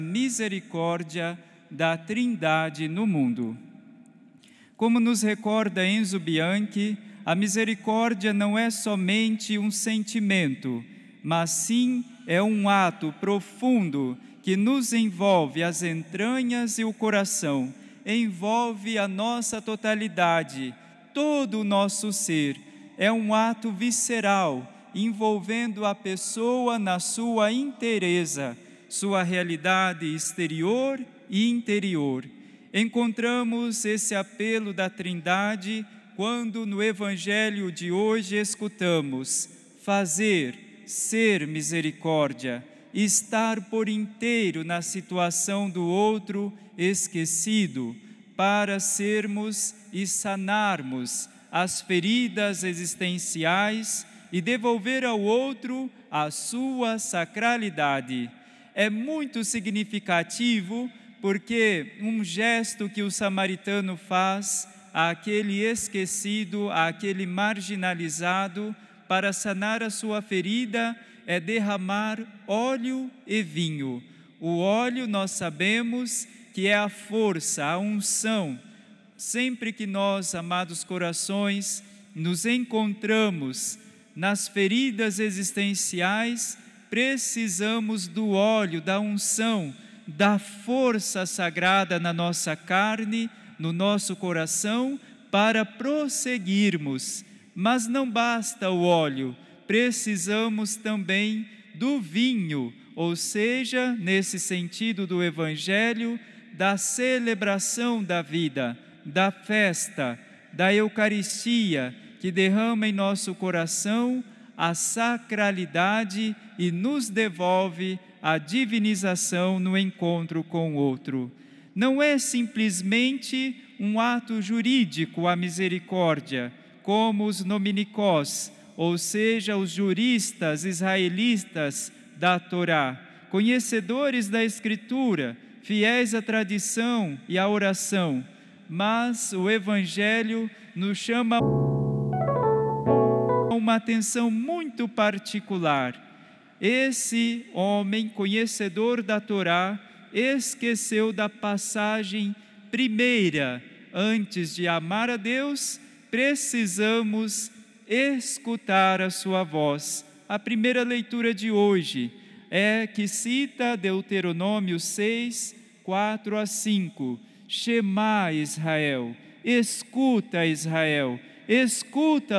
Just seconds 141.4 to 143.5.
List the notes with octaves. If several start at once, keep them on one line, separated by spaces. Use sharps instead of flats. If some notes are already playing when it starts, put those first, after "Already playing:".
Already playing: C#2 B2 A3 C#4
F#5
E5
C#5
B4
A4
B2 A3 C#4
B4